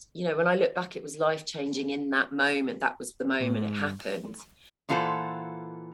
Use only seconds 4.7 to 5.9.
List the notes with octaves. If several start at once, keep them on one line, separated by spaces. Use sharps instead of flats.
A#2 E3 F4 A4 C5 F#5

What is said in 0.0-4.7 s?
you know, when I look back, it was life changing in that moment. That was the moment mm. it happened.